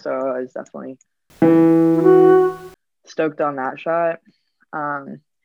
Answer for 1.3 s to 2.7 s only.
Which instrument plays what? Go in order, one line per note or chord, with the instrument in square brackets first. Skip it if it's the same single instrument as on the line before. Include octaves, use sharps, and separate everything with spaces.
[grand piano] E3
[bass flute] E4
F#4